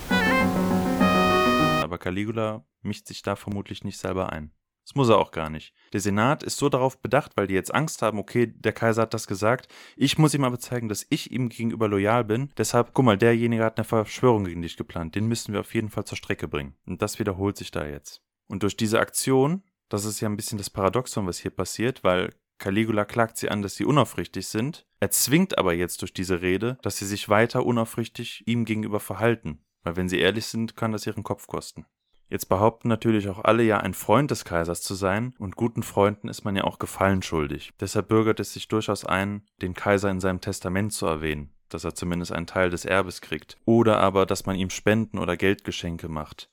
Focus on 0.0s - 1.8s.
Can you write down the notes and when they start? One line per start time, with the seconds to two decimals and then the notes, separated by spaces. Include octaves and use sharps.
0.11 F#2 B4
0.21 A4
0.26 C4 C5
0.41 F#2
0.56 F#3
0.71 F#2
0.85 C4
1.00 F#2 D#5
1.15 F#3
1.30 F#4
1.46 B3
1.59 D#3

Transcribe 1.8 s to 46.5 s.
Aber Caligula mischt sich da vermutlich nicht selber ein. Das muss er auch gar nicht. Der Senat ist so darauf bedacht, weil die jetzt Angst haben, okay, der Kaiser hat das gesagt, ich muss ihm aber zeigen, dass ich ihm gegenüber loyal bin. Deshalb, guck mal, derjenige hat eine Verschwörung gegen dich geplant, den müssen wir auf jeden Fall zur Strecke bringen. Und das wiederholt sich da jetzt. Und durch diese Aktion, das ist ja ein bisschen das Paradoxon, was hier passiert, weil Caligula klagt sie an, dass sie unaufrichtig sind, er zwingt aber jetzt durch diese Rede, dass sie sich weiter unaufrichtig ihm gegenüber verhalten, weil wenn sie ehrlich sind, kann das ihren Kopf kosten. Jetzt behaupten natürlich auch alle ja ein Freund des Kaisers zu sein, und guten Freunden ist man ja auch Gefallen schuldig. Deshalb bürgert es sich durchaus ein, den Kaiser in seinem Testament zu erwähnen, dass er zumindest einen Teil des Erbes kriegt, oder aber, dass man ihm Spenden oder Geldgeschenke macht,